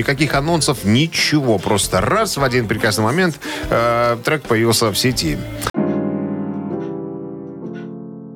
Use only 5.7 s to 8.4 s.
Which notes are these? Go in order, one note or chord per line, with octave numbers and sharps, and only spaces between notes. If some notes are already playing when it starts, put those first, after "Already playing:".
G2 D#3 G#3 C#4 F4
C#3 E3 G3
C#3 F3 A3